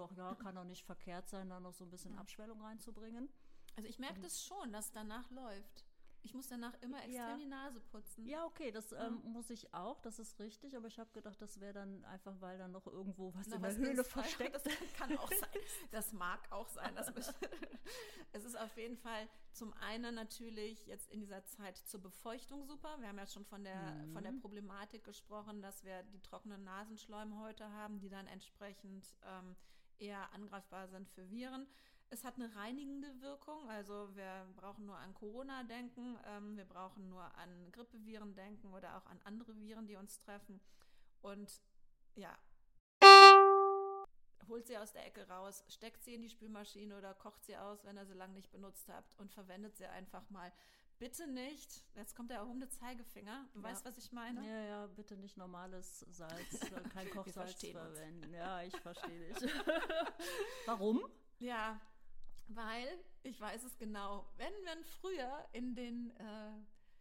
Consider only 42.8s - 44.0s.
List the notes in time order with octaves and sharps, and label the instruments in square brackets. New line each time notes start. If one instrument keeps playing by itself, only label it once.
[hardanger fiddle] G4